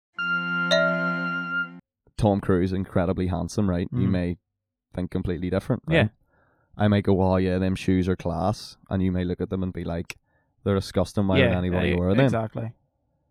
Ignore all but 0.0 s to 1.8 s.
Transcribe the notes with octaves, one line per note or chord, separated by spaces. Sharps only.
F3 C4 F6
D5 E5